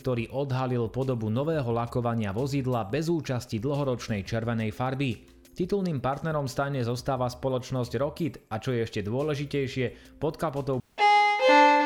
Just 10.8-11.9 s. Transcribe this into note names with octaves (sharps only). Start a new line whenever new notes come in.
G#4
D4 C5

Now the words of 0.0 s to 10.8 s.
ktorý odhalil podobu nového lakovania vozidla bez účasti dlhoročnej červenej farby. Titulným partnerom stane zostáva spoločnosť Rocket a čo je ešte dôležitejšie, pod kapotou